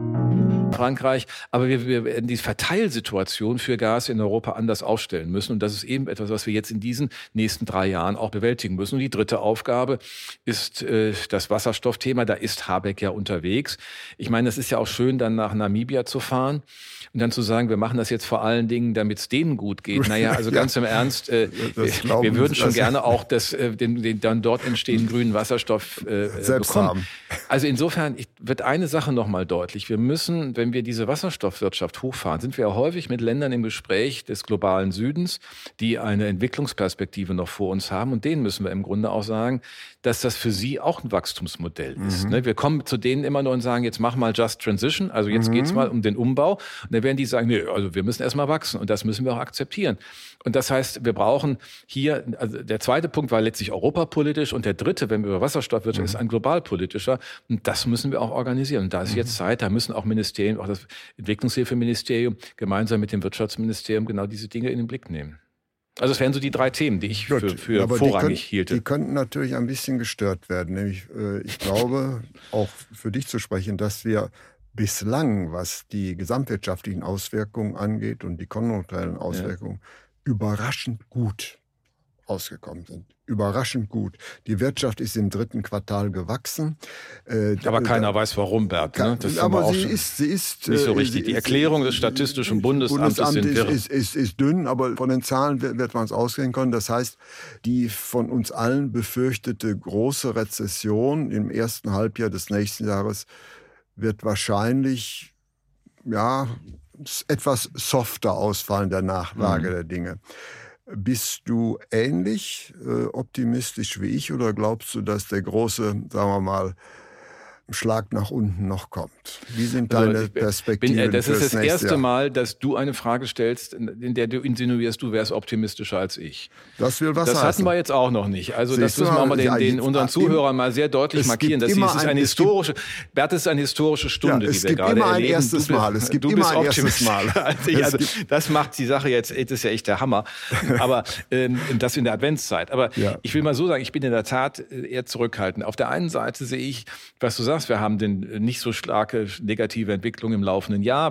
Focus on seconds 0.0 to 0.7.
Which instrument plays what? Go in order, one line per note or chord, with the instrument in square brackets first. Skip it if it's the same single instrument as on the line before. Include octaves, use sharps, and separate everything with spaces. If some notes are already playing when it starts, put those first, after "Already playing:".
Already playing: [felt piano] A#2 D#4
B1
[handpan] F#3
[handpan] G#3 [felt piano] A#3
[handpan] B2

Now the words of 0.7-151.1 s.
Frankreich, aber wir, wir werden die Verteilsituation für Gas in Europa anders aufstellen müssen und das ist eben etwas, was wir jetzt in diesen nächsten drei Jahren auch bewältigen müssen. Und die dritte Aufgabe ist äh, das Wasserstoffthema. Da ist Habeck ja unterwegs. Ich meine, es ist ja auch schön, dann nach Namibia zu fahren und dann zu sagen, wir machen das jetzt vor allen Dingen, damit es denen gut geht. Naja, also ganz im Ernst, äh, wir, wir würden schon gerne auch das, äh, den, den dann dort entstehenden grünen Wasserstoff äh, Selbst bekommen. Haben. Also insofern, ich wird eine Sache nochmal deutlich. Wir müssen, wenn wir diese Wasserstoffwirtschaft hochfahren, sind wir ja häufig mit Ländern im Gespräch des globalen Südens, die eine Entwicklungsperspektive noch vor uns haben. Und denen müssen wir im Grunde auch sagen, dass das für sie auch ein Wachstumsmodell ist. Mhm. Ne? Wir kommen zu denen immer nur und sagen, jetzt mach mal Just Transition, also jetzt mhm. geht's mal um den Umbau. Und dann werden die sagen, nee, also wir müssen erstmal wachsen. Und das müssen wir auch akzeptieren. Und das heißt, wir brauchen hier, also der zweite Punkt war letztlich europapolitisch und der dritte, wenn wir über Wasserstoffwirtschaft, mhm. ist ein globalpolitischer. Und das müssen wir auch organisieren. Und da ist jetzt mhm. Zeit, da müssen auch Ministerien, auch das Entwicklungshilfeministerium gemeinsam mit dem Wirtschaftsministerium genau diese Dinge in den Blick nehmen. Also das wären so die drei Themen, die ich Gut, für, für vorrangig die hielte. Die könnten natürlich ein bisschen gestört werden. Nämlich, äh, ich glaube, auch für dich zu sprechen, dass wir bislang, was die gesamtwirtschaftlichen Auswirkungen angeht und die konjunkturellen Auswirkungen, ja überraschend gut ausgekommen sind. Überraschend gut. Die Wirtschaft ist im dritten Quartal gewachsen. Äh, aber keiner da, weiß warum, Bert. Ne? Das aber sie ist, sie ist nicht so äh, richtig. Die Erklärung des Statistischen Bundesamtes Bundesamt ist, ist, ist, ist dünn, aber von den Zahlen wird, wird man es ausgehen können. Das heißt, die von uns allen befürchtete große Rezession im ersten Halbjahr des nächsten Jahres wird wahrscheinlich ja etwas softer ausfallen der Nachlage mhm. der Dinge. Bist du ähnlich äh, optimistisch wie ich oder glaubst du, dass der große, sagen wir mal, Schlag nach unten noch kommt. Wie sind also deine also Perspektiven? Bin, das ist das erste Jahr? Mal, dass du eine Frage stellst, in der du insinuierst, du wärst optimistischer als ich. Das will was Das heißen. hatten wir jetzt auch noch nicht. Also Siehst das müssen wir auch mal den, den unseren Zuhörern mal sehr deutlich markieren. Es ist eine historische, Bert, es ist eine historische Stunde, ja, die wir gerade erleben. Es gibt immer ein erstes Mal. Es gibt immer ein erstes Mal. also, das macht die Sache jetzt, das ist ja echt der Hammer. Aber ähm, das in der Adventszeit. Aber ja. ich will mal so sagen, ich bin in der Tat äh, eher zurückhaltend. Auf der einen Seite sehe ich, was du sagst, sagst, wir haben den nicht so starke negative Entwicklung im laufenden Jahr.